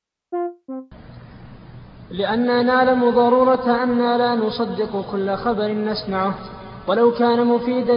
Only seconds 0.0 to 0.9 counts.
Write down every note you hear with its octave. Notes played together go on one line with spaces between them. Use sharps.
F4
C4